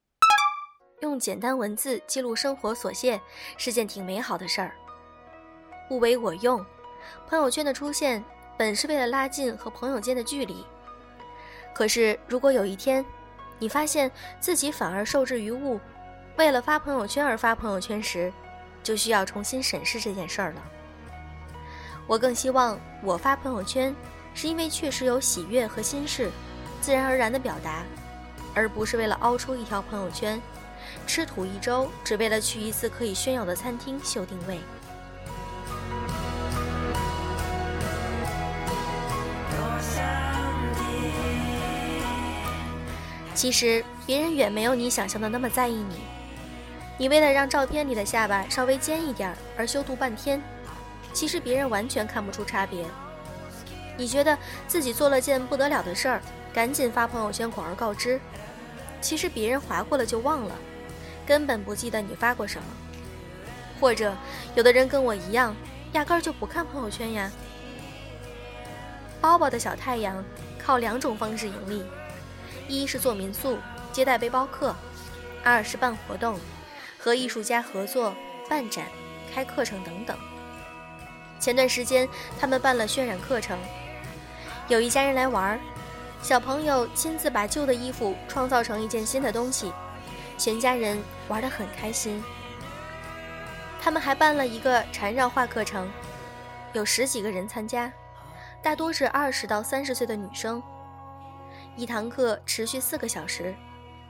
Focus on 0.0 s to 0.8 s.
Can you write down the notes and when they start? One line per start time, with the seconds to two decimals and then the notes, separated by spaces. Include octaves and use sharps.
0.22 E6
0.30 G#5
0.38 D6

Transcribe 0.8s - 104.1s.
用简单文字记录生活琐屑，是件挺美好的事儿。物为我用，朋友圈的出现本是为了拉近和朋友间的距离。可是，如果有一天，你发现自己反而受制于物，为了发朋友圈而发朋友圈时，就需要重新审视这件事儿了。我更希望我发朋友圈，是因为确实有喜悦和心事。自然而然的表达，而不是为了凹出一条朋友圈，吃土一周，只为了去一次可以炫耀的餐厅秀定位。其实别人远没有你想象的那么在意你，你为了让照片里的下巴稍微尖一点而修图半天，其实别人完全看不出差别。你觉得自己做了件不得了的事儿。赶紧发朋友圈广而告之，其实别人划过了就忘了，根本不记得你发过什么。或者有的人跟我一样，压根儿就不看朋友圈呀。包包的小太阳靠两种方式盈利：一是做民宿接待背包客，二是办活动，和艺术家合作办展、开课程等等。前段时间他们办了渲染课程，有一家人来玩儿，小朋友亲自把旧的衣服创造成一件新的东西，全家人玩得很开心。他们还办了一个缠绕画课程，有十几个人参加，大多是二十到三十岁的女生。一堂课持续四个小时，